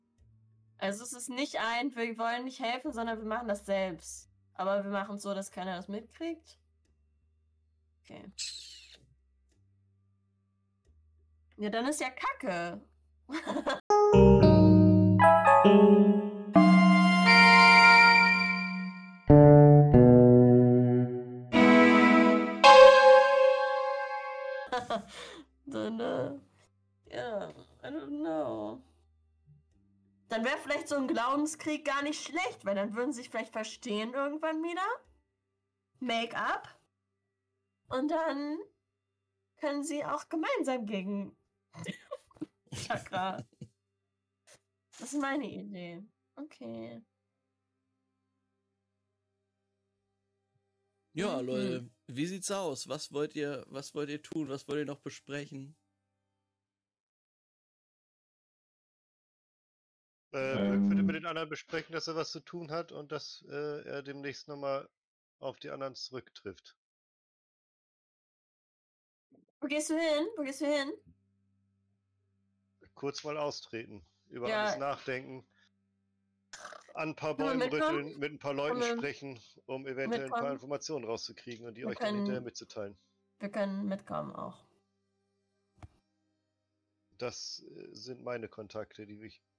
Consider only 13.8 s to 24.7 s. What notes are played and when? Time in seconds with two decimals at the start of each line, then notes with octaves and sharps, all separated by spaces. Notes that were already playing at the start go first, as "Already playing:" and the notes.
13.90 G#4
14.13 C2 G3 A#4
14.40 G#2 F#3 D#4
15.19 E5 G#5 B5
15.45 C#5 G#5 A5 D#6
15.64 G3 G#3
16.56 F#3 F5 C6
17.27 A#4 D7
19.30 D3
19.94 B2
21.54 G#3 A3 B3 E4
22.64 C5 C#5 G#5 G6